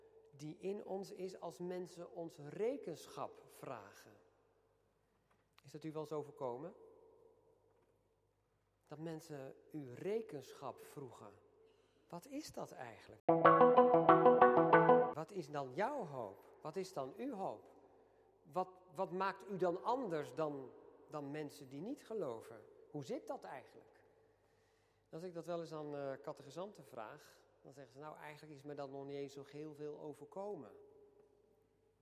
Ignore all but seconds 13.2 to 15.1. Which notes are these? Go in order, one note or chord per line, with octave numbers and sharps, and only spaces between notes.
E3
E3 C#5
B3
B3 B4
E3
E3 F#4
B3
B3 F#4
E3
E3 A4
B3